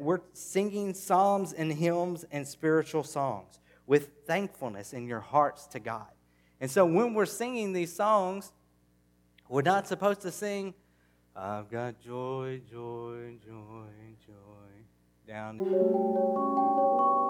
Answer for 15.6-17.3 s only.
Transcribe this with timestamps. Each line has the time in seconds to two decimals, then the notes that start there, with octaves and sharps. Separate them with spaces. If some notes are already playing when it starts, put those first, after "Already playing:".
Already playing: G3 F#4
15.73 C#5
15.80 A3
15.94 G5
16.16 C#5
16.36 C#4 C#6
16.57 G5
16.64 D4
16.78 C#5
16.92 B3
16.99 C#6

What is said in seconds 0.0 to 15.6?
we're singing psalms and hymns and spiritual songs with thankfulness in your hearts to God. And so when we're singing these songs, we're not supposed to sing, I've got joy, joy, joy, joy down